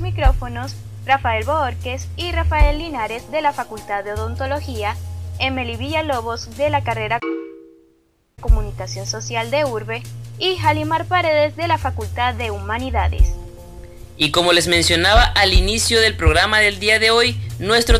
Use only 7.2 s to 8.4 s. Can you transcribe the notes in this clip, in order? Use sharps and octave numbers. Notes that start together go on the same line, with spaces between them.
E4 G4 A#4